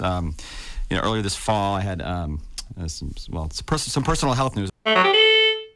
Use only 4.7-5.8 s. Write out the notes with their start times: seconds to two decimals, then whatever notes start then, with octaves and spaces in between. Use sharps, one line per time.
4.86 A3
4.95 F#3
5.04 G4
5.14 A4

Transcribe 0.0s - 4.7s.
Um, you know, earlier this fall, I had, um, uh, some, well, some, pers- some personal health news.